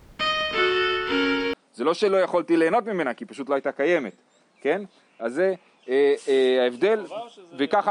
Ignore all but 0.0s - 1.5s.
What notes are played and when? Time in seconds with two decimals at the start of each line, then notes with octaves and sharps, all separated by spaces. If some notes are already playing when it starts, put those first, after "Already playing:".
0.20 D#5
0.53 F#4 A4
1.07 C#4 A#4